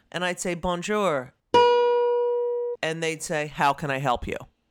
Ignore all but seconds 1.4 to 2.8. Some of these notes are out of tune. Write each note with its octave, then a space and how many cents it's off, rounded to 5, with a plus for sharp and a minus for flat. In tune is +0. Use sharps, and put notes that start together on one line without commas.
B4 -40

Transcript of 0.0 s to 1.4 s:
And I'd say, bonjour.